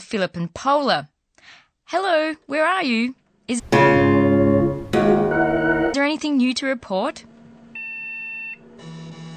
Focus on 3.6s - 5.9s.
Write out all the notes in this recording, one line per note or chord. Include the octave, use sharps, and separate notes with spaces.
C#3 F4
G#2 C#4
D#2 G#3 F4 F#4
E4 A#4 F#5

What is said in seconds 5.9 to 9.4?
there anything new to report?